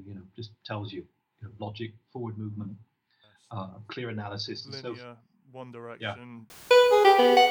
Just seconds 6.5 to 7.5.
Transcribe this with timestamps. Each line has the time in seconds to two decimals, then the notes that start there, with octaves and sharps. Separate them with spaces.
6.70 B4
6.92 G#4
7.05 G4
7.19 B3
7.37 F#5